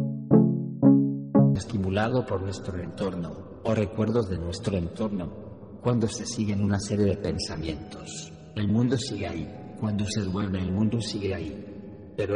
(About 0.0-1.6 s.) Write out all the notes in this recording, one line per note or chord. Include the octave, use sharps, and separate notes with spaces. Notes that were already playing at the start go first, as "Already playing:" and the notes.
Already playing: C#3 A3 C#4
C#3 F3 A3 C#4
C#3 G#3 C#4
C#3 G#3 C#4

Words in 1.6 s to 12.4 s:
estimulado por nuestro entorno o recuerdos de nuestro entorno. Cuando se siguen una serie de pensamientos, el mundo sigue ahí. Cuando se duerme, el mundo sigue ahí pero